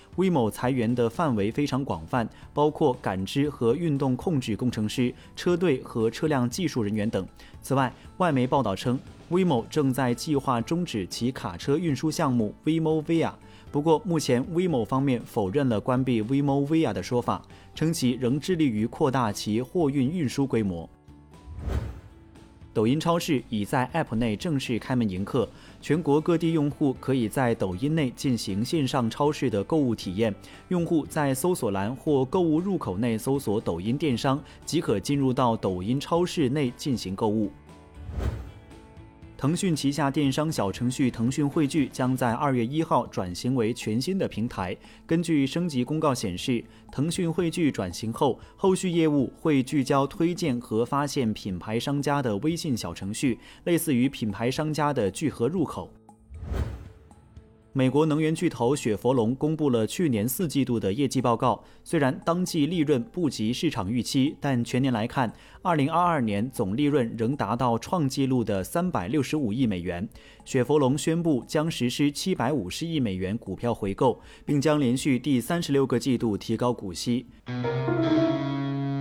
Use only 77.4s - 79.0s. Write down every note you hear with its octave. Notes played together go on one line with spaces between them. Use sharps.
B2
C3 A#4
F4
E4
D3 D#4
C#3 E4